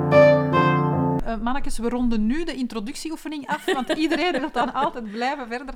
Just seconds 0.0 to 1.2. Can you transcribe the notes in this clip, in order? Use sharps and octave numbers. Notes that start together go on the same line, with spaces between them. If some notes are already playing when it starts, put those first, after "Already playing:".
Already playing: F2 D3 F3
F2 D5
D3 F3 C5
F2